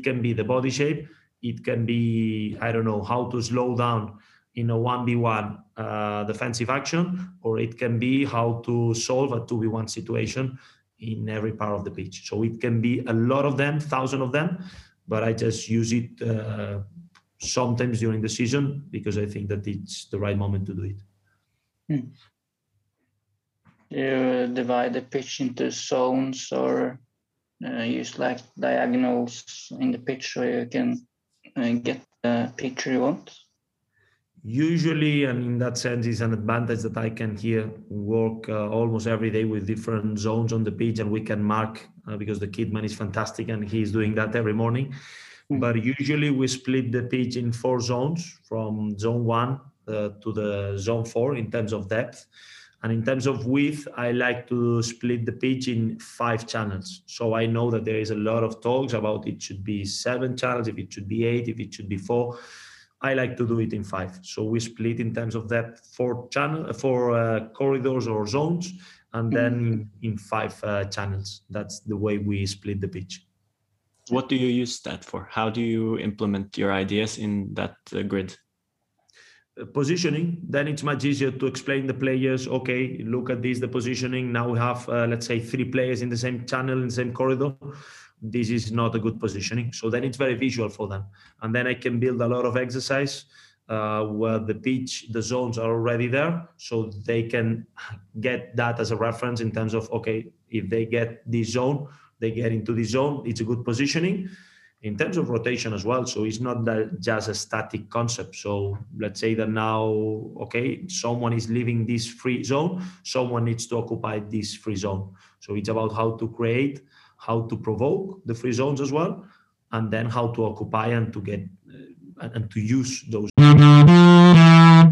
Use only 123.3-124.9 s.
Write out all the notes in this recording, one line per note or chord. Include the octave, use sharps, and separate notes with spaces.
D3
D3
F3
E3